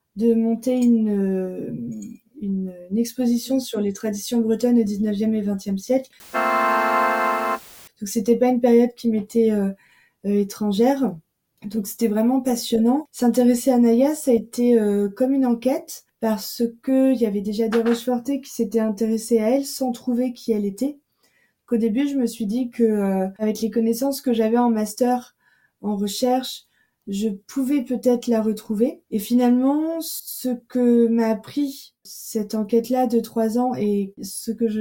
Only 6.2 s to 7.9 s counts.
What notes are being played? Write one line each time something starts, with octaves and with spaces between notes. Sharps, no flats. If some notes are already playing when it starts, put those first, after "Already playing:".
A3 A#3 C4 F4 A4 C5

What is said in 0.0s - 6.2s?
de monter une, une, exposition sur les traditions bretonnes au 19e et 20e siècle.